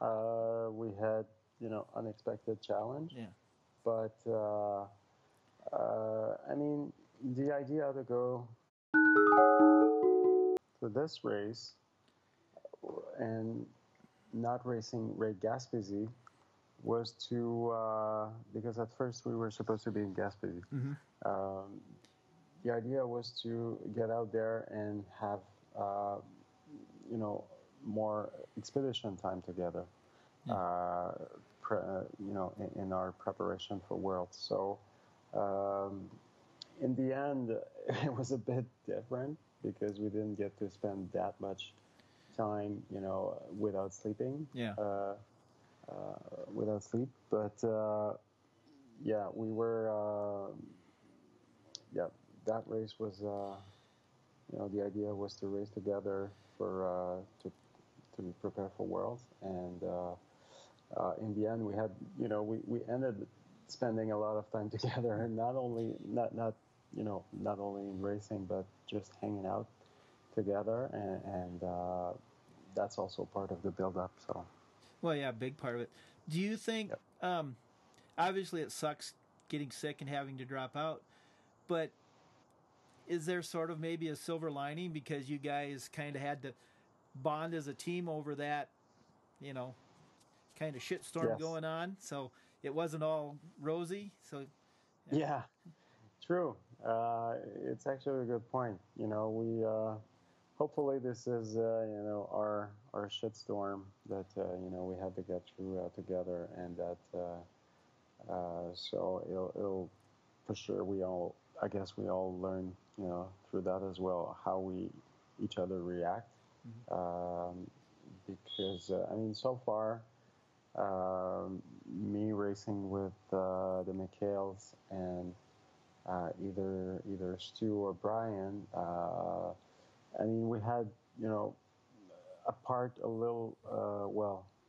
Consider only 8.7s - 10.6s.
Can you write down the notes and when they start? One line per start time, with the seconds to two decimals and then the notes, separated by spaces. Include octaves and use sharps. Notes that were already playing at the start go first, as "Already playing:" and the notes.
8.94 D#4 F#6
9.05 F#6
9.16 G#4 E6
9.27 D#6
9.32 G#5
9.37 C#5 F#5
9.59 D#4
9.81 A4
10.03 F#4
10.24 F#4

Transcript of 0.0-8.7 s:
Uh, we had you know unexpected challenge. Yeah. But uh, uh, I mean, the idea to go